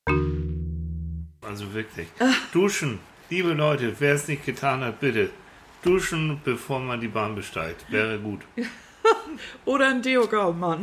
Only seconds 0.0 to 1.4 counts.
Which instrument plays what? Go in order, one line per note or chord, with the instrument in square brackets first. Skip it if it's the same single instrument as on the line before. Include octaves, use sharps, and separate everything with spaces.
[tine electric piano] D#2 E3 [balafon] D3 D4 F#4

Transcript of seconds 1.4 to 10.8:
Also wirklich. Duschen. Liebe Leute, wer es nicht getan hat, bitte. Duschen, bevor man die Bahn besteigt. Wäre gut. Oder ein Deogaummann.